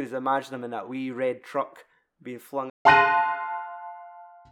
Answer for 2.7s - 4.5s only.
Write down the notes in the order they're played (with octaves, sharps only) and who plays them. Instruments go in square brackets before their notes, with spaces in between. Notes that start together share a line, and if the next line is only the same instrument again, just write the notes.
[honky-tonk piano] F5 A5 C6 F#6 A#6 D#7